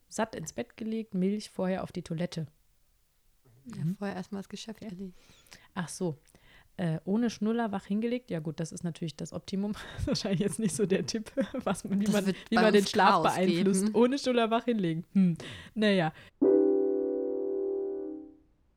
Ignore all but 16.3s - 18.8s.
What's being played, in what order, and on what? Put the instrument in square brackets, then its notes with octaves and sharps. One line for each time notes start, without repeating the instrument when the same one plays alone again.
[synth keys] C#4 D#4 F4 G4 B4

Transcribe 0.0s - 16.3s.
Satt ins Bett gelegt, Milch vorher auf die Toilette. Ja, vorher erstmal das Geschäft erledigt. Ach so. Äh, ohne Schnuller wach hingelegt. Ja, gut, das ist natürlich das Optimum. Wahrscheinlich jetzt nicht so der Tipp, was man, wie Das man, wie man den Schlaf beeinflusst. geben. Ohne Schnuller wach hinlegen. Hm. Naja.